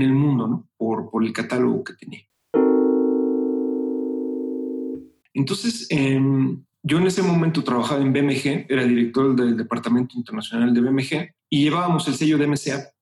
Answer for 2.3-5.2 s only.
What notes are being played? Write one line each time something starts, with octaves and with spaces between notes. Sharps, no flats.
C4 D#4 F#4 A4 A#4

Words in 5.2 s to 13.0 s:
Entonces, em, yo en ese momento trabajaba en BMG, era director del Departamento Internacional de BMG y llevábamos el sello de MCA.